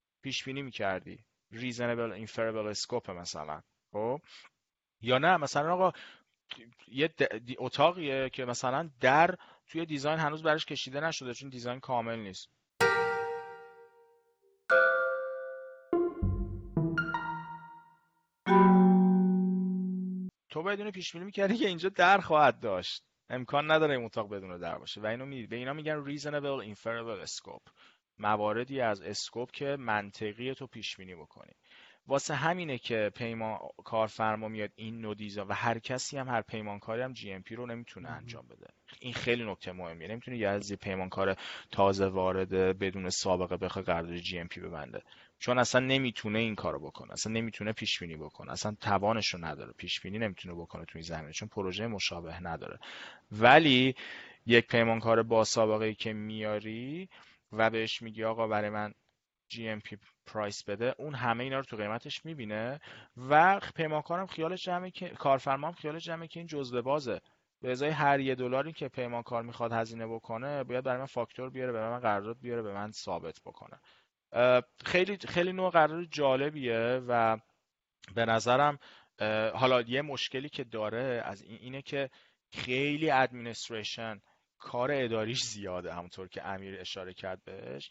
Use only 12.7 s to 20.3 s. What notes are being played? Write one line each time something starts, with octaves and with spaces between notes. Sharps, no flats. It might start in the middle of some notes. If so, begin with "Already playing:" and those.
G4 A#4
C5 E5 D6 F6 F#6
F4
G1
E3
F6
A#5
F#3 A#3 F#4 G4 G5 B5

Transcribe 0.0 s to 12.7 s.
پیش بینی می‌کردی. Reasonable inferable scope مثلا. خب؟ یا نه مثلا آقا یه اتاقیه که مثلا در توی design هنوز برش کشیده نشده چون design کامل نیست.